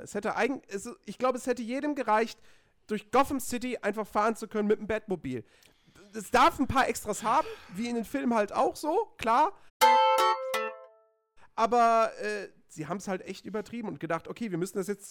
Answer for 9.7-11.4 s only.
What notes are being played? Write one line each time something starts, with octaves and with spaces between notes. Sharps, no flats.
B3 A4 C5
F#4 A4
A3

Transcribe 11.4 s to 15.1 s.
Aber äh, sie haben es halt echt übertrieben und gedacht, okay, wir müssen das jetzt